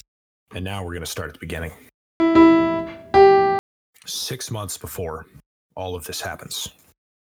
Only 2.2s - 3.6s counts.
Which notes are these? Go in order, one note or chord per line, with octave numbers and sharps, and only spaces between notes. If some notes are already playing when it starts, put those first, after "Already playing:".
Already playing: E4
E4
G4